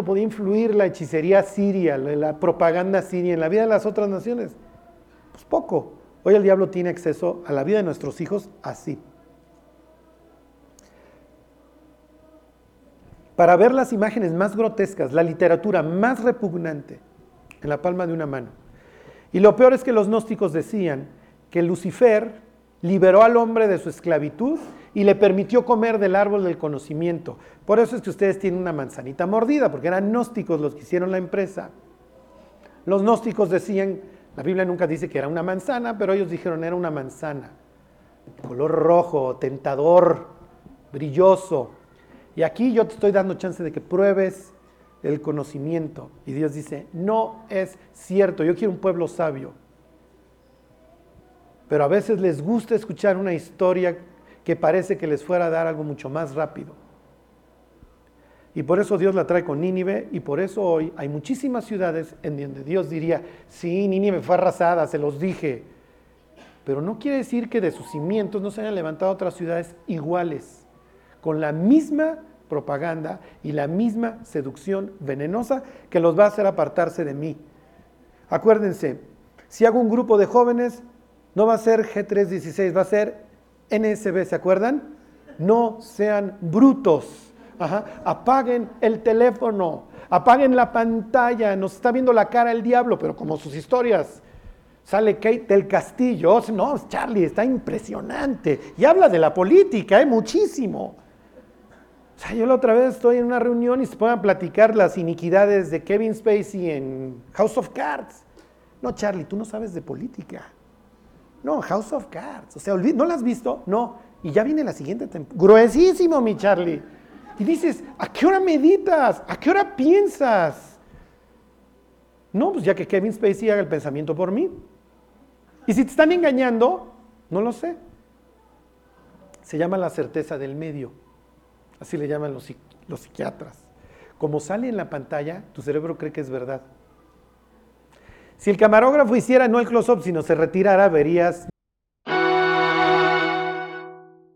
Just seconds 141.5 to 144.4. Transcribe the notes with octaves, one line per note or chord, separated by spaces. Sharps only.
E3 F#4 F#5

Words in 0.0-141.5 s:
podía influir la hechicería siria, la, propaganda siria en la vida de las otras naciones? Pues poco. Hoy el diablo tiene acceso a la vida de nuestros hijos así. Para ver las imágenes más grotescas, la literatura más repugnante en la palma de una mano. Y lo peor es que los gnósticos decían que Lucifer liberó al hombre de su esclavitud y le permitió comer del árbol del conocimiento. Por eso es que ustedes tienen una manzanita mordida, porque eran gnósticos los que hicieron la empresa. Los gnósticos decían, la Biblia nunca dice que era una manzana, pero ellos dijeron era una manzana. Color rojo, tentador, brilloso. Y aquí yo te estoy dando chance de que pruebes el conocimiento. Y Dios dice, no es cierto, yo quiero un pueblo sabio. Pero a veces les gusta escuchar una historia que parece que les fuera a dar algo mucho más rápido. Y por eso Dios la trae con Nínive y por eso hoy hay muchísimas ciudades en donde Dios diría, sí, Nínive fue arrasada, se los dije. Pero no quiere decir que de sus cimientos no se hayan levantado otras ciudades iguales, con la misma propaganda y la misma seducción venenosa que los va a hacer apartarse de mí. Acuérdense, si hago un grupo de jóvenes, no va a ser G316, va a ser NSB, ¿se acuerdan? No sean brutos. Apaguen el teléfono, apaguen la pantalla, nos está viendo la cara el diablo, pero como sus historias. Sale Kate del Castillo, oh, no, Charlie, está impresionante. Y habla de la política, ¿eh? muchísimo. O sea, yo la otra vez estoy en una reunión y se pueden platicar las iniquidades de Kevin Spacey en House of Cards. No, Charlie, tú no sabes de política. No, House of Cards. O sea, ¿no la has visto? No. Y ya viene la siguiente temporada. Gruesísimo, mi Charlie. Y dices, ¿a qué hora meditas? ¿A qué hora piensas? No, pues ya que Kevin Spacey haga el pensamiento por mí. Y si te están engañando, no lo sé. Se llama la certeza del medio. Así le llaman los, los psiquiatras. Como sale en la pantalla, tu cerebro cree que es verdad. Si el camarógrafo hiciera no el close-up, sino se retirara, verías